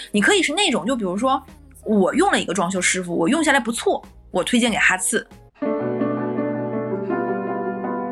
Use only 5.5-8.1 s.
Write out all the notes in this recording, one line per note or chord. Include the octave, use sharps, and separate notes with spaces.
A3 D4
B2
A3 D4
B2
A3 D4
B2
A3 D4
G3
B3 F4
G3
B3 F4
G3
B3 F4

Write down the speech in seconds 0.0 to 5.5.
你可以是那种，就比如说我用了一个装修师傅，我用下来不错，我推荐给哈次。